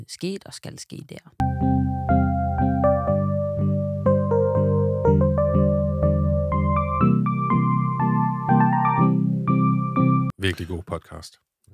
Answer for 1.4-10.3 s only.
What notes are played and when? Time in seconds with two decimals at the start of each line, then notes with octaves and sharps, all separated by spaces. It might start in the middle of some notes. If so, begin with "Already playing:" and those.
Already playing: E2 C3 G3 C4 G5
1.61 E2 C3 G3 C4
2.09 E2 C3 G3 C4 F5
2.58 E2 C3 G3 C4 G5
2.84 D5
3.08 G2 D3 G3 D5
3.57 G2 D3 G3
4.06 G2 D3 G3 C5
4.31 A#4
4.55 G2 D3 G3 C5
5.05 E2 D3 G3 A#4
5.21 C5
5.38 D5
5.54 E2 D3 G3
6.02 E2 D3 G3 D5
6.52 E2 D3 G3 C6
6.76 D6
7.01 C3 E3 G3 A#3 E6
7.26 D6
7.50 C3 E3 G3 A#3 C6
7.99 C3 E3 G3 A#3 A5
8.48 C3 E3 G3 A#3 G5
8.60 A5
8.73 A#5
8.85 D6
8.98 C3 E3 G3 C4
9.48 C3 E3 G3 C4 D6
9.96 C3 E3 G3 C4 D6